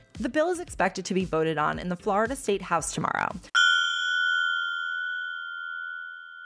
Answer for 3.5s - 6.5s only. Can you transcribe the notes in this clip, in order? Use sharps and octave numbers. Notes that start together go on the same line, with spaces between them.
F6 F#6 G7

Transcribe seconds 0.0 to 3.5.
The bill is expected to be voted on in the Florida State House tomorrow,